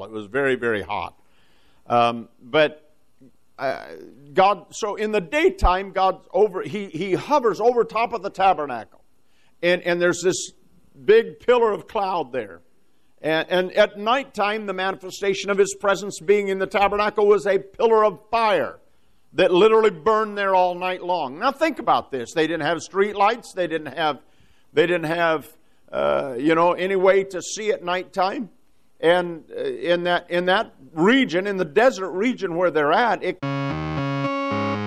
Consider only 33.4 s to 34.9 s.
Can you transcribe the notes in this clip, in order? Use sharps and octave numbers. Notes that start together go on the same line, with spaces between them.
C#3
D#2
C#3
C#4
G#2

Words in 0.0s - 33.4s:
It was very, very hot. Um, but uh, God, so in the daytime, God over he he hovers over top of the tabernacle, and and there's this big pillar of cloud there, and, and at nighttime, the manifestation of His presence being in the tabernacle was a pillar of fire that literally burned there all night long. Now think about this. They didn't have street lights. They didn't have, they didn't have, uh, you know, any way to see at nighttime. And uh, in that in that region, in the desert region where they're at, it